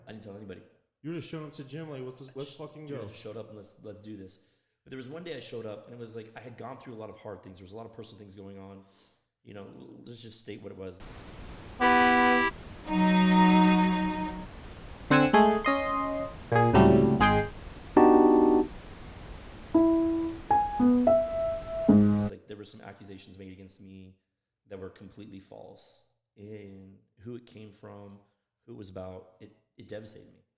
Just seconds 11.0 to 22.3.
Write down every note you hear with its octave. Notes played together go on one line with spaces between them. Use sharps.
B3 E4 G4
F#3 D#4
D3 C4 F#5 G#5 E6
G#3 A3 G#4
C#4 D#5 C6
A#2 G#4
C#2 A2 C3 F#3 G3 A3
G#1 G#3 G#4 G5 C6
B3 D4 D#4 F#4 G4 A5
E4
G#5
B3
E5
G#2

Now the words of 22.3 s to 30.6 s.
Like there were some accusations made against me that were completely false. And who it came from, who it was about, it it devastated me.